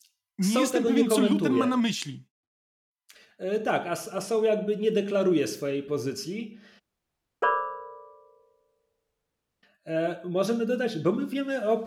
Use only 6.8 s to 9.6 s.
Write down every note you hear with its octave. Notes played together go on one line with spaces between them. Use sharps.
A4 A#4 C5 D5 B5 D6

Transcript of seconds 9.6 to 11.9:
E, możemy dodać, bo my wiemy, o,